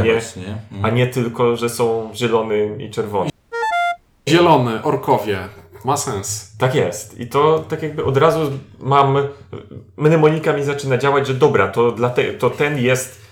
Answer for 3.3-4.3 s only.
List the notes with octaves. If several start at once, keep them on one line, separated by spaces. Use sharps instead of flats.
A#4
A5
F5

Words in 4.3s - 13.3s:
Zielony, orkowie. Ma sens. Tak jest. I to tak jakby od razu mam. Mnemonika mi zaczyna działać, że dobra, to, dla te, to ten jest.